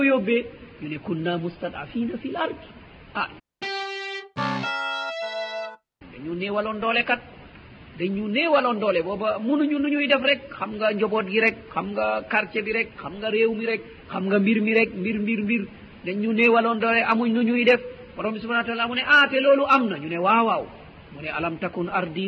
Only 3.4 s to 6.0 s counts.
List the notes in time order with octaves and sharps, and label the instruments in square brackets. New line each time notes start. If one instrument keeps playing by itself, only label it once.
[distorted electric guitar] G4 [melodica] G5
[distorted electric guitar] C2 [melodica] D4 C#5 D5
[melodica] C#4 A#4 A#5 [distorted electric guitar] E5
[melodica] A3 B4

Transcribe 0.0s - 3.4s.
yóbbee? Ñu ne kunna mustadafina fi l ard. Ah